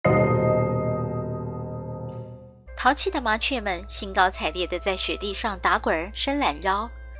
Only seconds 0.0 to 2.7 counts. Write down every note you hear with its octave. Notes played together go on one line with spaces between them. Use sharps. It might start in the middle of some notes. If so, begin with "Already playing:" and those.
D#1 B2 C5 D#5 D#6 C7